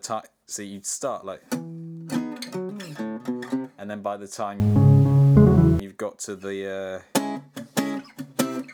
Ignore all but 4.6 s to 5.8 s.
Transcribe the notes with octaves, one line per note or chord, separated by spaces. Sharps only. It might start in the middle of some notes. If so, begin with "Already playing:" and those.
Already playing: G#2
C#3
C#3
E2 G#3
F#3
E3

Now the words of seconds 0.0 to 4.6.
time, so you'd start like, and then by the time